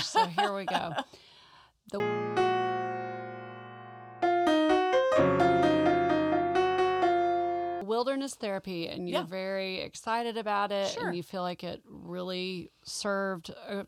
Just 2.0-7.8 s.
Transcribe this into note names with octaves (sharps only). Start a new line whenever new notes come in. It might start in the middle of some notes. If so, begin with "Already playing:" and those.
Already playing: A#2 F3 G#3 G#4
F#4
F4
D#4
F#4
C5
D#5
F2 C#3 F#3 C#5
F4
D#4
F4
D#4
F4
F#4
F#4
F4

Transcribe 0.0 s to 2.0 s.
So here we go. The